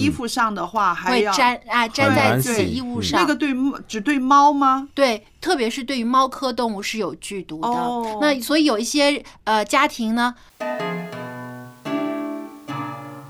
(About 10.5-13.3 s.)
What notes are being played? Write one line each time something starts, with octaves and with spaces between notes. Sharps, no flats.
A3 B3 D#5 A5
F3 G#4
B2
A3 D4 E4 G4
A#2 C#3 D4 D5